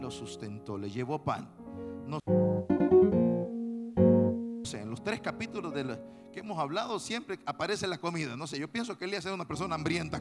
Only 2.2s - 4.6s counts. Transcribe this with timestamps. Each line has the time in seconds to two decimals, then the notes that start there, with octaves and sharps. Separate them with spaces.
2.27 G#2 D#3 F#3
2.70 D4 F4
2.80 D4 F4
2.91 D#4 F#4
3.02 G#3
3.12 A#2 F3 A#3
3.97 G#2 F#3 A#3